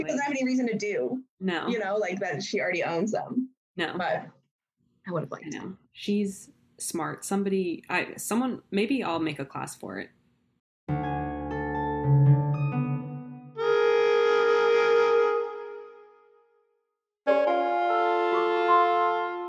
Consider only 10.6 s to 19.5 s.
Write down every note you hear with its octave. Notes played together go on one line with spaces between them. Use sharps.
D2
G#5
A4
A5
C#3
D3
D#6
B3
G#4 A#4
C#4 G4 A4 D5
F4 F5 G#5
A4
F#4 C#6 D6
C6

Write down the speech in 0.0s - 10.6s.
She doesn't have any reason to do. No, you know, like that she already owns them. no, But I would have I liked know she's smart. Somebody, I, someone, maybe I'll make a class for it.